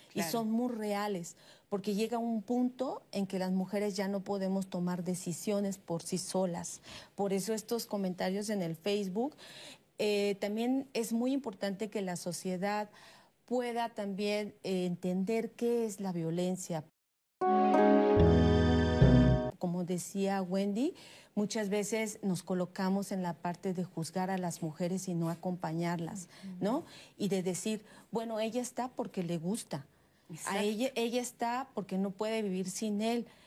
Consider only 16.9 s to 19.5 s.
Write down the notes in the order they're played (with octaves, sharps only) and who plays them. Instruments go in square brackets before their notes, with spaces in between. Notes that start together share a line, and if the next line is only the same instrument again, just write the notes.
[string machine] G#3 C#4 [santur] F#4
[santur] D#4 G#4
[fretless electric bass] E2 G#2 [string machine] B3 G6 A6
[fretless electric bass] B1 C3 E3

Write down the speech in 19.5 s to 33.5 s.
Como decía Wendy, muchas veces nos colocamos en la parte de juzgar a las mujeres y no acompañarlas, ¿no? Y de decir, bueno, ella está porque le gusta, a ella, ella está porque no puede vivir sin él.